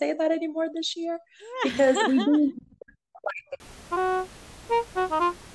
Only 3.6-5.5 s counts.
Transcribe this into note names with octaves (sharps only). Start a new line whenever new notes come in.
F4
F#4
A#4
F#4
D#4
F4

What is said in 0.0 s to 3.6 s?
say that anymore this year because we life